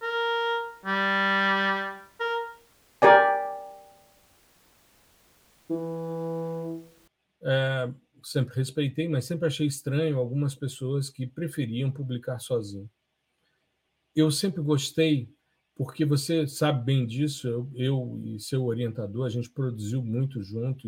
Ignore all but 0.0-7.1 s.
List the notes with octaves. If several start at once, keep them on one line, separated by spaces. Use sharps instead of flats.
A#4
G3
A#4
G4 A#4 D5 G#5
E3